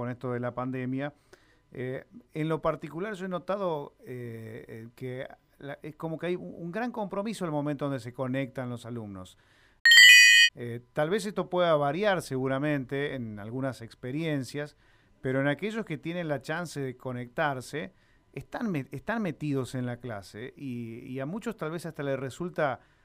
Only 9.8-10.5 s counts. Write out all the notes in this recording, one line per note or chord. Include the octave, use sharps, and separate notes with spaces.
A#6
G7
B6
F#7
D#7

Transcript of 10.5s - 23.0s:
tal vez esto pueda variar seguramente en algunas experiencias, pero en aquellos que tienen la chance de conectarse, están, están metidos en la clase y, y a muchos tal vez hasta les resulta